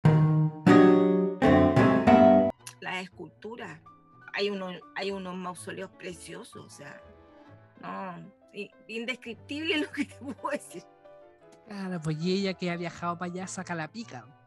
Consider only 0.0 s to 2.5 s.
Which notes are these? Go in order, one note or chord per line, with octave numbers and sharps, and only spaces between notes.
D#3
F#3 D4 G4 C#5 D#5
F#2 D3 A3 C4
C3 F#3 G#3 A3 C#4
G2 A3 B3 A#4 E5 F#5